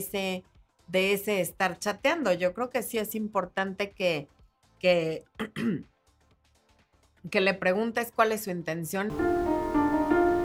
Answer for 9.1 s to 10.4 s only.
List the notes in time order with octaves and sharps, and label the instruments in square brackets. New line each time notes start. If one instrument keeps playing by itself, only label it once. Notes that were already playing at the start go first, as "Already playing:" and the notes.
Already playing: [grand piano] D2 D3 G3
F4
D#4
D4
D#4
F4